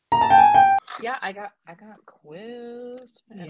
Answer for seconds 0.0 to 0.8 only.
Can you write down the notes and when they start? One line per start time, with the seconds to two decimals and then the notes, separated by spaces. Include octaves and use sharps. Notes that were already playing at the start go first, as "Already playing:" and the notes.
0.12 A#5
0.21 A5
0.30 G5
0.38 G#5
0.54 G5